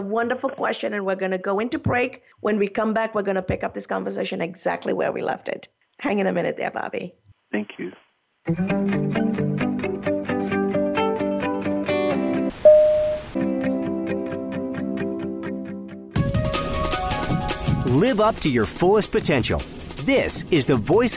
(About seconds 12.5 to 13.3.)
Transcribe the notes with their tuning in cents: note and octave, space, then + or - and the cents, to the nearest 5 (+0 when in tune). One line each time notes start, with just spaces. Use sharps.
D#5 -35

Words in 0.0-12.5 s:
wonderful question. And we're going to go into break. When we come back, we're going to pick up this conversation exactly where we left it. Hang in a minute there, Bobby. Thank you.